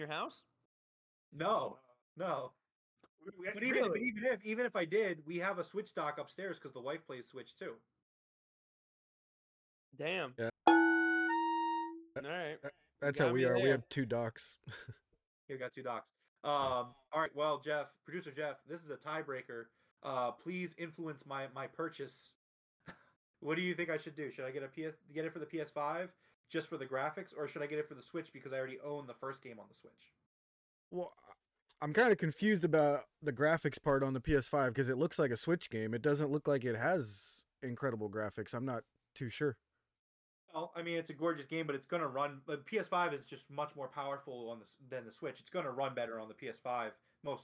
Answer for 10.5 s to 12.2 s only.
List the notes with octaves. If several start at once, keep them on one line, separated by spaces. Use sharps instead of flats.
E4 F#5 G#5
A#5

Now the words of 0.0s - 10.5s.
your house. No, no. We, we But actually- even, but even if even if I did, we have a Switch dock upstairs because the wife plays Switch too. Damn. Yeah.